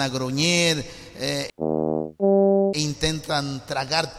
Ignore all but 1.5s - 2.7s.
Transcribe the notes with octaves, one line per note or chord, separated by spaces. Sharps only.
D#2
G3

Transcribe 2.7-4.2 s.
intentan tragar